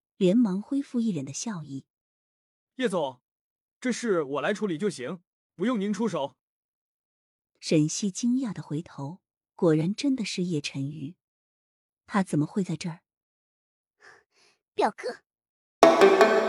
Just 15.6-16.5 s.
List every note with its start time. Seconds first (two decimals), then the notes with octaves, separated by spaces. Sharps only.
15.83 E3
16.01 G3
16.21 A3